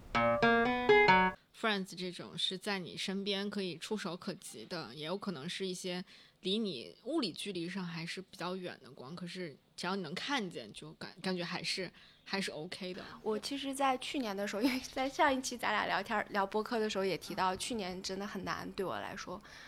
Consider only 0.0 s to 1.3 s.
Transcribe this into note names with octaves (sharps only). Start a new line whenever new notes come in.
A#2
A#3
B3
G#4
F#3